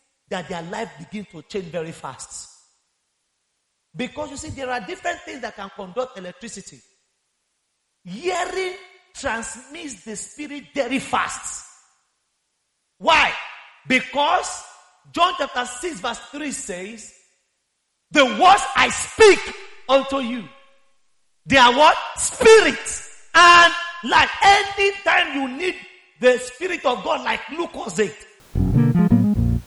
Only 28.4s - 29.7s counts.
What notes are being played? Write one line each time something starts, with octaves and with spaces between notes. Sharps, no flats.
E1 F#2
B2 D3 G#3 A#3
F3 G#3
A2 F#3 A#3 B3
G#3
A#1 F2 A#2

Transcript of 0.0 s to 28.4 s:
that their life begins to change very fast. Because you see, there are different things that can conduct electricity. Hearing transmits the spirit very fast. Why? Because John chapter 6 verse 3 says, the words I speak unto you. They are what? Spirit. And like any time you need the Spirit of God, like Lucozade,